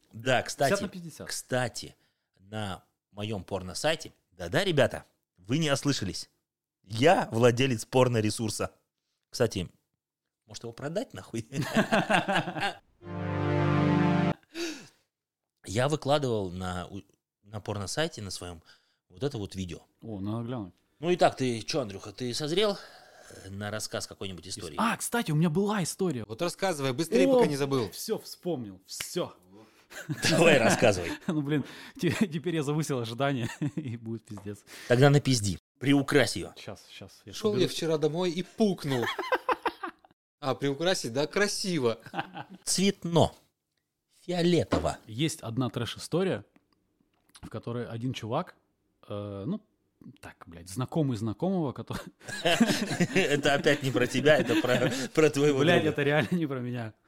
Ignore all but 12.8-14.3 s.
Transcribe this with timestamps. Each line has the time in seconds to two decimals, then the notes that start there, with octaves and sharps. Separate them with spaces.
13.00 G2 D3 F3 F4
13.30 D4